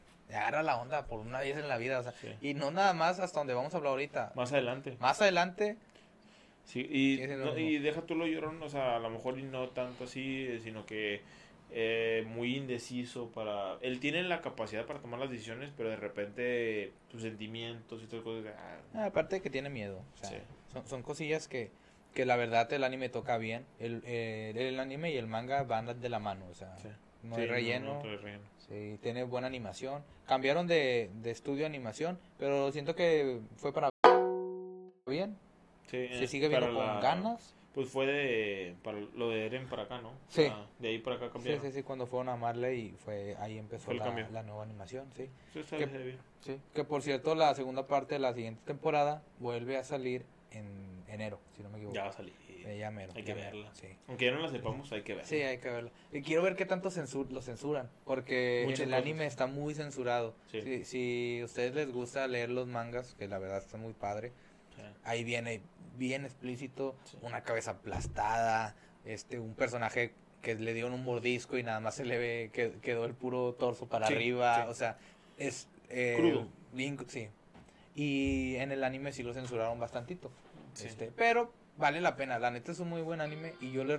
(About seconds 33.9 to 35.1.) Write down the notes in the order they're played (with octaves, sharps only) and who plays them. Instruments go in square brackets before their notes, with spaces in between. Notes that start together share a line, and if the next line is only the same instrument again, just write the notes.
[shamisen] F#3 B4